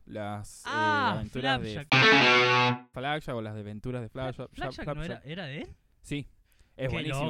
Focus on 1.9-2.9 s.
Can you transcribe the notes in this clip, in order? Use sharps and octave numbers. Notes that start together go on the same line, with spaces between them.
C3
A3
C#3
B2